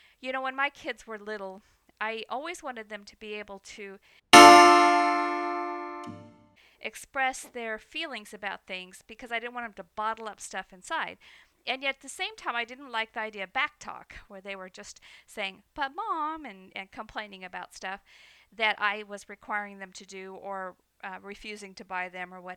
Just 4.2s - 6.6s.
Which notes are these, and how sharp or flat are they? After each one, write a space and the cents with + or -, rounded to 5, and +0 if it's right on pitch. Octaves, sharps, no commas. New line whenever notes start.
D4 +15 F4 +5 A4 +0